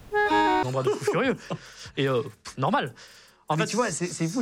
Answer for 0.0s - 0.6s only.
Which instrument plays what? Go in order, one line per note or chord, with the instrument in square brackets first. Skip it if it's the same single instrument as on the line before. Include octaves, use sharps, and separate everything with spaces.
[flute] G#4
[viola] D#4 [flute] G#4
[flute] G#4
F#4